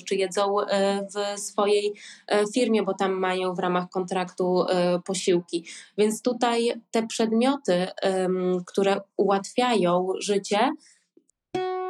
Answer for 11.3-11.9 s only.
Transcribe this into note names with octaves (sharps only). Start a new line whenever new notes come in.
F#4